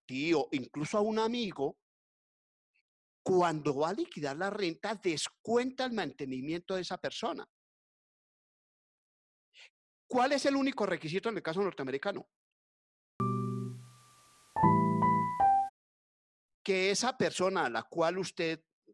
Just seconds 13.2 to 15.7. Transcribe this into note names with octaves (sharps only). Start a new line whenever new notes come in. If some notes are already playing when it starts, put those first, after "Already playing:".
Already playing: B2 G3 D6
A5
A2 E3 G3 B5
B5
G5